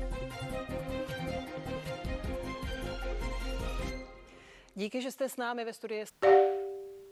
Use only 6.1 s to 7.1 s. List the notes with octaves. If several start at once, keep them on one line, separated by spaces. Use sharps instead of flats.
G4 D5 F5 F#5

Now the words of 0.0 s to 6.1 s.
Díky, že jste s námi ve studiu.